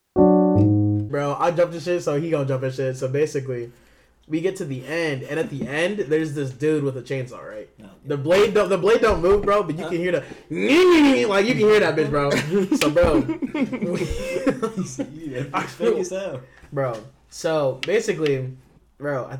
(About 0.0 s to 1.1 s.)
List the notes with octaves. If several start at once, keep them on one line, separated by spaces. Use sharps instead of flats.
F#3 D4 F#4
G#2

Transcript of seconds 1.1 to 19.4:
bro. I jumped and shit, so he gonna jump and shit. So basically, we get to the end, and at the end, there's this dude with a chainsaw, right? Oh, no. The blade don't the blade don't move, bro, but you can hear the like you can hear that bitch, bro. So, bro, I feel so. bro. So basically, bro, at